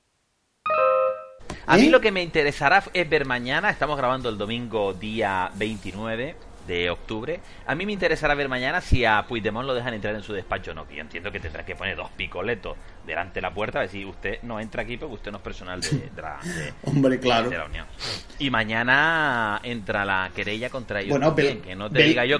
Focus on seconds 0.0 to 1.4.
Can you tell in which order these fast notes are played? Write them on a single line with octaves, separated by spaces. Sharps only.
D#6 D#5 E6 C5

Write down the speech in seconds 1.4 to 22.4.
A ¿Eh? mí lo que me interesará es ver mañana, estamos grabando el domingo día 29 de octubre, a mí me interesará ver mañana si a Puigdemont lo dejan entrar en su despacho o no, que yo entiendo que tendrá que poner dos picoletos delante de la puerta, a decir, usted no entra aquí porque usted no es personal de, de la, de- Hombre, claro. de la Unión. Y mañana entra la querella contra ellos Bueno, también, que no te Bel- diga yo